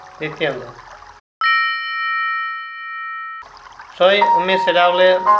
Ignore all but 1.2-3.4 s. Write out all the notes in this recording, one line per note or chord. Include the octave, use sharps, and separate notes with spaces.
E6 A#6 D7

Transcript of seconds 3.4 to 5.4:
soy un miserable,